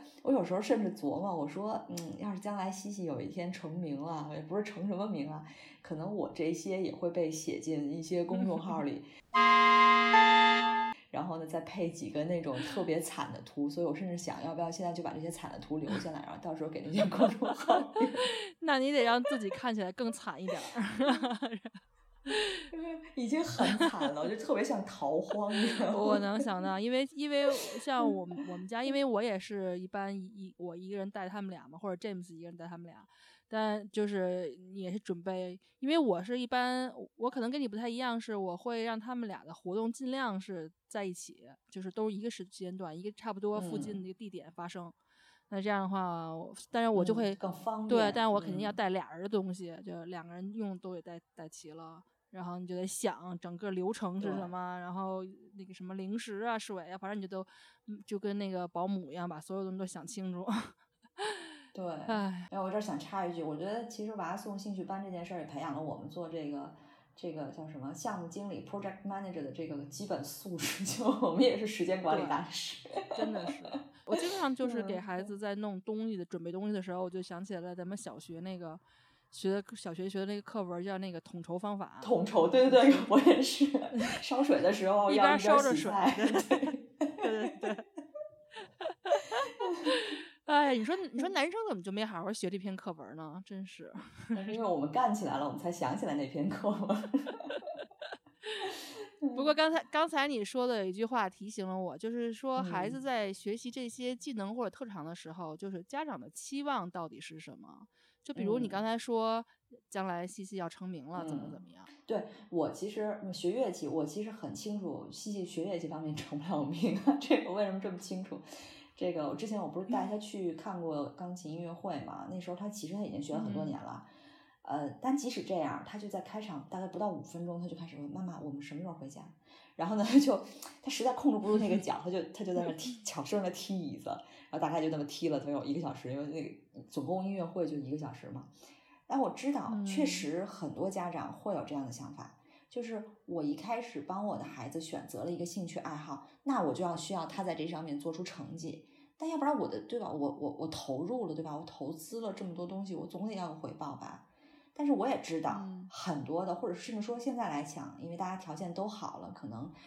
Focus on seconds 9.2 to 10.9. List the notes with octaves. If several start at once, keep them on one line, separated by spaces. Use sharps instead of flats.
A#3 G#4 C6
A5